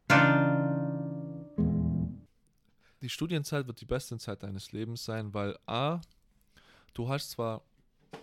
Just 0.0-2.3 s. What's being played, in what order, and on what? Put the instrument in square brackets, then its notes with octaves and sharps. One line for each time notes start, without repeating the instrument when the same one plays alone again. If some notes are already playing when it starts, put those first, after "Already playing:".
[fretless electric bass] C#3 E3 [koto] D4 D#4 F4
[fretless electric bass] D#1 E2 G#3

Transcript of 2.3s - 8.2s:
Die Studienzeit wird die beste Zeit deines Lebens sein, weil A, du hast zwar,